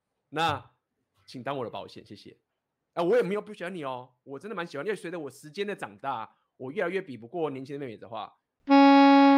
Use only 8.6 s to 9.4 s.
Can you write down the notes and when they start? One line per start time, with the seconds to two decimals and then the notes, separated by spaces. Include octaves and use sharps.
8.70 C#4